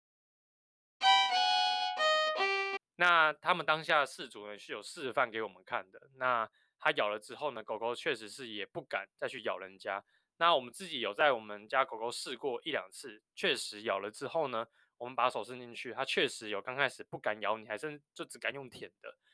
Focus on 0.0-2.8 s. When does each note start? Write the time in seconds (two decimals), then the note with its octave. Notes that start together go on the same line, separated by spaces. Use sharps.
1.01 G5 B5
1.31 F#5 G#5
1.97 D#5
2.37 G4